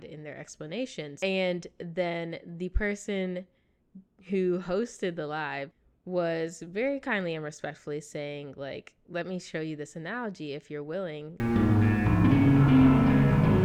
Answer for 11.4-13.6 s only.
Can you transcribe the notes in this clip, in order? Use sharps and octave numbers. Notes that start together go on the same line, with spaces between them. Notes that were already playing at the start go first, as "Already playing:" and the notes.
Already playing: A#2 A#3
G#2
G#2
A#1
C4
C#3 C#4
F#1
C4
F#1
C#3 G#3
G#1
F#3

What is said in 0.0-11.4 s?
in their explanations. And then the person who hosted the live was very kindly and respectfully saying, like, let me show you this analogy. If you're willing,